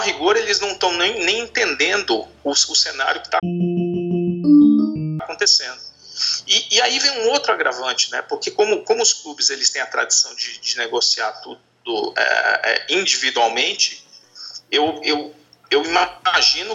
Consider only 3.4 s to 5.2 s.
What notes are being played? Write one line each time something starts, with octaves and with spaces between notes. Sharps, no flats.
F3
F3
F3
F3
F3
F3
D4
A3
D#4
D#3